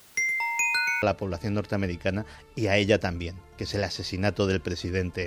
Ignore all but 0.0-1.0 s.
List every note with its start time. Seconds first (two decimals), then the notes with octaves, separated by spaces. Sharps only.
0.17 C7
0.29 C7
0.40 A#5
0.59 D#7
0.75 F#6
0.87 C#7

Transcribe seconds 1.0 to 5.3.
la población norteamericana y a ella también, que es el asesinato del presidente